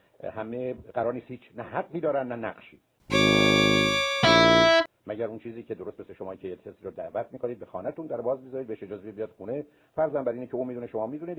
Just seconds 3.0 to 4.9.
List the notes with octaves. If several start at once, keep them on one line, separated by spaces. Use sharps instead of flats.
G#1 C#5 D6
A#1 E4